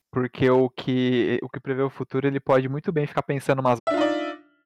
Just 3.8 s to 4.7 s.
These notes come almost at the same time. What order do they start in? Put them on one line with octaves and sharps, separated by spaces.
E5 D4 F4 D#4 D5